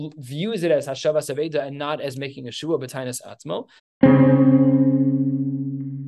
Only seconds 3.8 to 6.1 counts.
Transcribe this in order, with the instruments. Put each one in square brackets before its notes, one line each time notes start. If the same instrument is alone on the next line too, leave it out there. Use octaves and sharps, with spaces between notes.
[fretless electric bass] C#3 C4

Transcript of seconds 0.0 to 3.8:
views it as hashavas aveda and not as making a shua b'tainas atzmo?